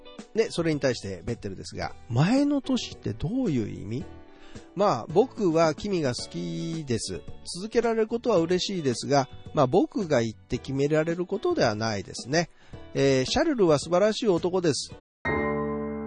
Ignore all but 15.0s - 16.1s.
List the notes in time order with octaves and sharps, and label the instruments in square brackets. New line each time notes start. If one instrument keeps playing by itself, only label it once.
[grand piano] D2 D3 A#6 C7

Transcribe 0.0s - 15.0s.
で、それに対してベッテルですが、前の年ってどういう意味？まあ僕は君が好きです。続けられることは嬉しいですが、まあ僕が言って決められることではないですね。えー、シャルルは素晴らしい男です。